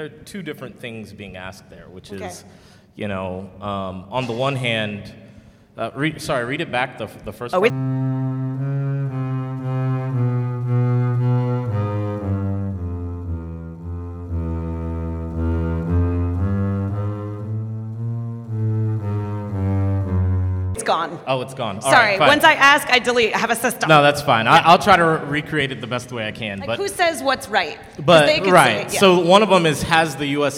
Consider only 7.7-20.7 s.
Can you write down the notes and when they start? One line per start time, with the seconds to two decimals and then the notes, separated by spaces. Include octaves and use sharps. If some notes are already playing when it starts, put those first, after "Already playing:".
Already playing: C3
8.58 C#3
9.10 C3
9.62 C3
10.14 B2
10.66 B2
11.18 B2
11.70 G#2
12.22 G2
12.75 F2
13.27 E2
13.79 F2
14.31 E2
15.35 E2
15.87 F2
16.39 G2
16.92 G#2
17.44 A2
17.97 A#2
18.48 A2
19.01 G#2
19.53 G2
20.05 F#2